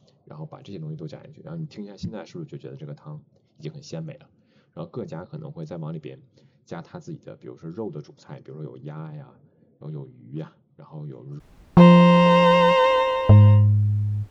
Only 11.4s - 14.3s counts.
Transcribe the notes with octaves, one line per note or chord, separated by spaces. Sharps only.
F3 C5 A#5
G#2